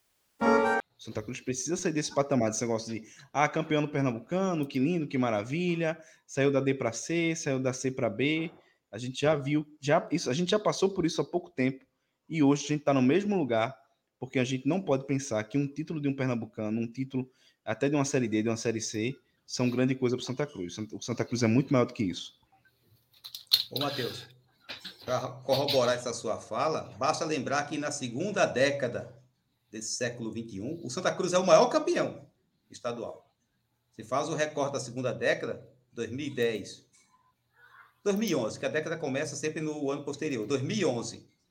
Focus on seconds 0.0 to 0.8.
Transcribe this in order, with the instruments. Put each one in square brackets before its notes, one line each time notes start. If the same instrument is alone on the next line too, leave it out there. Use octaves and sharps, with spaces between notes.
[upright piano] A#3 A4 [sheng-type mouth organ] C#4 A#4
[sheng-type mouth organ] G5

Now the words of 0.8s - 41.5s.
Santa Cruz precisa sair desse patamar, desse negócio de ah, campeão do Pernambucano, que lindo, que maravilha, saiu da D para C, saiu da C para B. A gente já viu, já isso, a gente já passou por isso há pouco tempo e hoje a gente está no mesmo lugar, porque a gente não pode pensar que um título de um Pernambucano, um título até de uma série D, de uma série C, são grande coisa para Santa Cruz. O Santa Cruz é muito maior do que isso. Ô, Matheus, para corroborar essa sua fala, basta lembrar que na segunda década desse século XXI, o Santa Cruz é o maior campeão estadual. Se faz o recorte da segunda década, 2010, 2011, que a década começa sempre no ano posterior, 2011